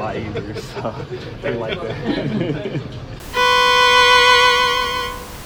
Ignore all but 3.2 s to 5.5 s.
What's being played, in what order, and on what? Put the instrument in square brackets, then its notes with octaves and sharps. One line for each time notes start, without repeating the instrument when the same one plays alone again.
[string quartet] B4 C6 C#6